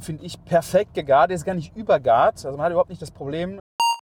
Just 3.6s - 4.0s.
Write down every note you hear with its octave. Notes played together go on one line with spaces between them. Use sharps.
A#5